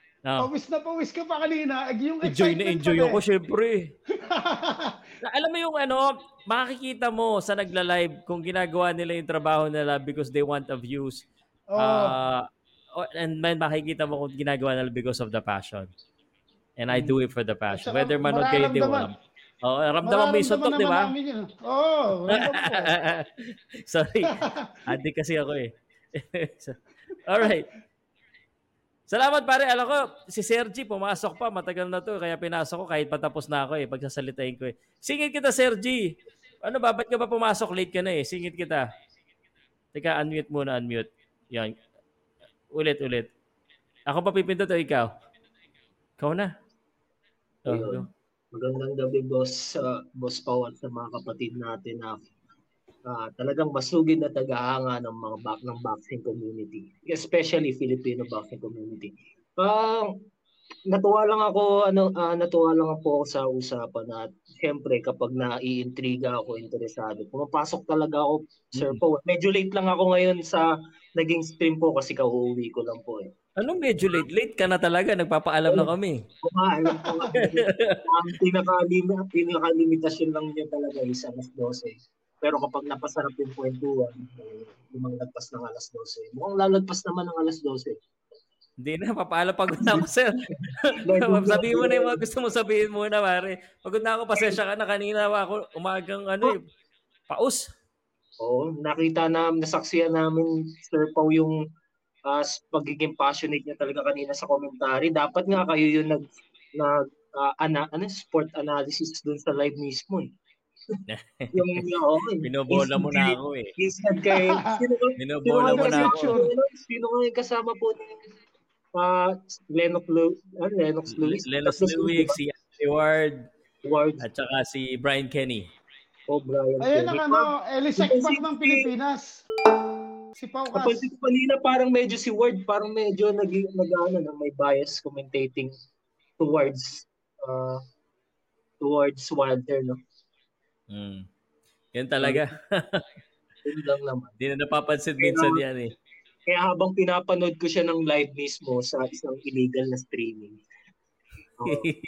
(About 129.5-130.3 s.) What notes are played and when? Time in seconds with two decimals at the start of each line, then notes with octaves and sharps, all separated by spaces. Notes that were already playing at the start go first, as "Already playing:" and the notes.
Already playing: A4
129.58 G5
129.65 A3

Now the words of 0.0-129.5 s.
Ah. Pawis na pawis ka pa kanina. eh, Yung Enjoy na enjoy pa ako, eh. syempre. Alam mo yung ano, makikita mo sa nagla-live kung ginagawa nila yung trabaho nila because they want the views. Oh, and man, makikita mo kung ginagawa nila because of the passion. And I do it for the passion. Whether manood kayo, hindi mo alam. Oh, ramdaman mo yung suntok, di ba? Oo, ko. Sorry. Adik kasi ako eh. So, Alright. Salamat pare. Alam ko, si Sergi pumasok pa. Matagal na to. Kaya pinasok ko kahit patapos na ako eh. Pagsasalitain ko eh. Singit kita, Sergi. Ano ba? Ba't ka ba pumasok? Late ka na eh. Singit kita. Teka, unmute muna, unmute. Yan. Ulit, ulit. Ako pa pipindot o ikaw? Ikaw na. Oh, go. Magandang gabi, boss, uh, boss Pau at sa mga kapatid natin na ah, talagang masugid na tagahanga ng mga back ng boxing community, especially Filipino boxing community. Ah, natuwa lang ako ano ah, natuwa lang ako sa usapan at syempre kapag naiintriga ako, interesado, pumapasok talaga ako, Sir Pau. Medyo late lang ako ngayon sa naging stream po kasi kauuwi ko lang po eh. Anong medyo late? Late ka na talaga. Nagpapaalam na kami. Nga. Ang pinaka-limit, pinaka-limitasyon lang niya talaga is alas 12. Pero kapag napasarap yung kwentuhan, eh, limang lagpas ng alas 12. Mukhang lalagpas naman ng alas 12. Hindi na, papalo pagod na ako, sir. sabihin mo na yung mga gusto mo sabihin muna, pare. Pagod na ako, pasensya ka na kanina ako, umagang ano eh, paus. Oo, nakita na, nasaksiyan namin, Sir Pau, yung uh, pagiging passionate niya talaga kanina sa commentary. Dapat nga kayo yung nag, nag uh, ana, ano, sport analysis dun sa live mismo eh. yung yung okay. Binobola mo na ako eh. Instead kay Binobola mo na ako. Sino nga yung kasama po ni uh, Lennox Lewis, uh, Lennox Lewis. Lennox Lewis, si Ward, Ward, at saka si Brian Kenny. Oh, Brian Ayan Kenny. ang ano, Elisek Back ng Pilipinas.